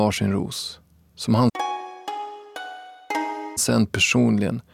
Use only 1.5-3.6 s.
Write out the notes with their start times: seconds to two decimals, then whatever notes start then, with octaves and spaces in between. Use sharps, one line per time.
1.55 F#4 G#5
2.08 G#4
2.56 F#5
3.10 D#4 G#4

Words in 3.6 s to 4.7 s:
sen personligen